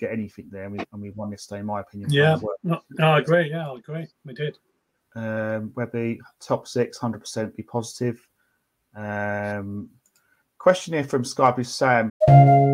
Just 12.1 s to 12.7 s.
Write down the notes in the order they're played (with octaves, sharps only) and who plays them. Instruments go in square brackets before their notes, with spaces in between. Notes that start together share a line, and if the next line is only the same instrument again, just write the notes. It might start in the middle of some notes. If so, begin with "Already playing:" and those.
[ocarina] D#5
[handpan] C#3 [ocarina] F5
[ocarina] F5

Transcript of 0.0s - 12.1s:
get anything there, and we, and we won yesterday, in my opinion. Yeah, no, no, I agree. Yeah, I agree. We did. Um, Webby, top six, 100% be positive. Um, question here from Sky Blue Sam.